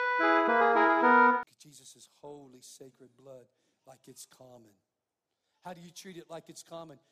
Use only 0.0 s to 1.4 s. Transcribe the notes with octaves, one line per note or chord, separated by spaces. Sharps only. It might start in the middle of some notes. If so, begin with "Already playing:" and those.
Already playing: B4
E4 G#4
A#3 B4
G#4
E4 G#4 A#4
G#4
B3 A#4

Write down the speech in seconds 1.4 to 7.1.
Jesus' holy, sacred blood like it's common. How do you treat it like it's common?